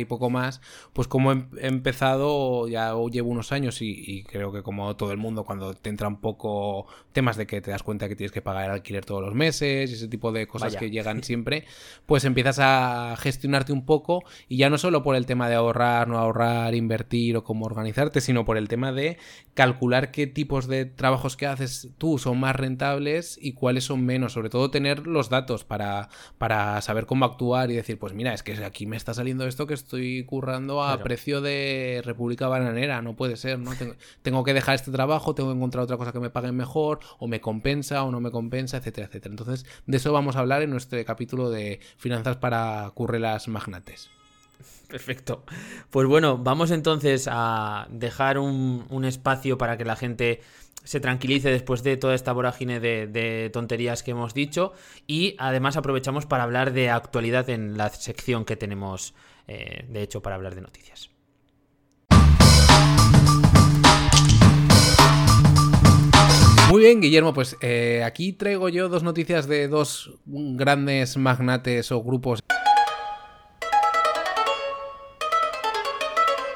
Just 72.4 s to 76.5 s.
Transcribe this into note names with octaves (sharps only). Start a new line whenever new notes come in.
F#5
G#5
G#5
D#5
E5
G#5
E5
E5
D#5
E4
F#4
A4
C#5
D#5
E5
D#5
C5
A4
G#4
C#5
D#5
E5
C#5
C5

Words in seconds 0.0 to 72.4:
poco más, pues como he empezado, ya llevo unos años y, creo que como todo el mundo, cuando te entra un poco temas de que te das cuenta que tienes que pagar el alquiler todos los meses y ese tipo de cosas que llegan siempre, pues empiezas a gestionarte un poco y ya no solo por el tema de ahorrar, no ahorrar, invertir o cómo organizarte, sino por el tema de calcular qué tipos de trabajos que haces tú son más rentables y cuáles son menos. Sobre todo tener los datos para, para saber cómo actuar y decir, pues mira, es que aquí me está saliendo esto que estoy currando a precio de República Bananera, no puede ser, ¿no? Tengo, que dejar este trabajo, tengo que encontrar otra cosa que me paguen mejor, o me compensa o no me compensa, etcétera, etcétera. Entonces, de eso vamos a hablar en nuestro capítulo de finanzas para currelas magnates. Perfecto. Pues bueno, vamos entonces a dejar un, un espacio para que la gente se tranquilice después de toda esta vorágine de, tonterías que hemos dicho y además aprovechamos para hablar de actualidad en la sección que tenemos, eh, de hecho, para hablar de noticias. Muy bien, Guillermo, pues eh, aquí traigo yo dos noticias de dos grandes magnates o grupos